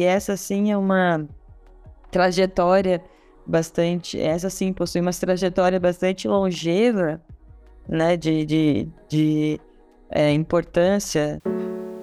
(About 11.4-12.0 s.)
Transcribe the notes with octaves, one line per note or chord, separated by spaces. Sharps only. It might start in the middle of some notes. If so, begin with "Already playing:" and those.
F#3 A3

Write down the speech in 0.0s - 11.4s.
essa sim é uma trajetória bastante, essa sim possui uma trajetória bastante longeva, né, de, de, de é, importância